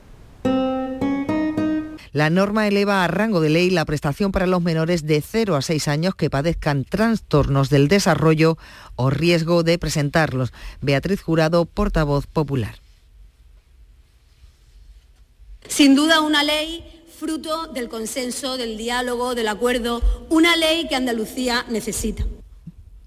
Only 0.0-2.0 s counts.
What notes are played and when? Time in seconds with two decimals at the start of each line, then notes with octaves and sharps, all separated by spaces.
0.45 C4
1.01 C#4
1.29 D#4
1.57 D#4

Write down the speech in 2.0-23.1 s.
La norma eleva a rango de ley la prestación para los menores de 0 a 6 años que padezcan trastornos del desarrollo o riesgo de presentarlos. Beatriz Jurado, portavoz popular. Sin duda una ley fruto del consenso, del diálogo, del acuerdo, una ley que Andalucía necesita.